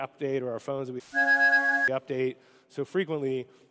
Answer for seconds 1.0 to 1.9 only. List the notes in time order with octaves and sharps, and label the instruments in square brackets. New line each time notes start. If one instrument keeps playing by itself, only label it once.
[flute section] C#4 F5 F#6 G#6